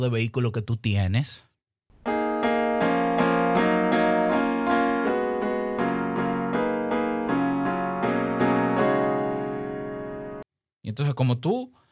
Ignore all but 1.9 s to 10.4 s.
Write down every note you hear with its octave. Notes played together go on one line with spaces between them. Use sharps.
A#3 D#4 G#4
A#3 D#4 G#4
F3 A#3 C#4
F3 A#3 C#4
F#3 A#3 D#4
F#3 A#3 D#4
A#3 C#4 F4
A#3 C#4 F4
G#3 B3 F#4
G#3 B3 F#4
C#3 F#3 A#3 F4
C#3 F#3 A#3 F4
A#3 D#4 G#4 B4
A#3 D#4 G#4 B4
C#3 F#3 C#4 F4
C#3 F#3 C#4 F4
B2 F#3 A#3 C#4 G#4
B2 F#3 A#3 C#4 G#4
C#3 G#3 D#4 F#4 C#5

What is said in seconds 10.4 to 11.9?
Y entonces, como tú,